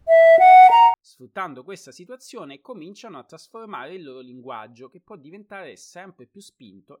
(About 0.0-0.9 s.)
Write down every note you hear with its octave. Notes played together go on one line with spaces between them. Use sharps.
E5
F#5
A#5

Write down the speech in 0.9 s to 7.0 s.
Sfruttando questa situazione cominciano a trasformare il loro linguaggio che può diventare sempre più spinto